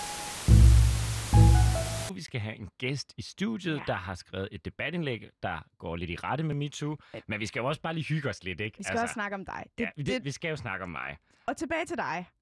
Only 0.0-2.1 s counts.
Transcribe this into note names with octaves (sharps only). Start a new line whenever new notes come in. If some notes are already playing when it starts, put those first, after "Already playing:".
Already playing: G#5
B1 A2 E3
B1 A2 E3 G#5
F#5
E5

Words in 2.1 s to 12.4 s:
Vi skal have en gæst i studiet, Ja. ja. der har skrevet et debatindlæg, der går lidt i rette med MeToo. Men vi skal jo også bare lige hygge os lidt, ikke? Vi skal altså, også snakke om dig. Det, ja, vi, det, vi skal jo snakke om mig. Og tilbage til dig.